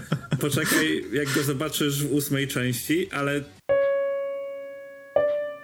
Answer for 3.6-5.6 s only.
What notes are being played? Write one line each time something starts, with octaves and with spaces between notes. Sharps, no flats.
C#5
D5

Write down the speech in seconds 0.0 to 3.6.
poczekaj, jak go zobaczysz w ósmej części, ale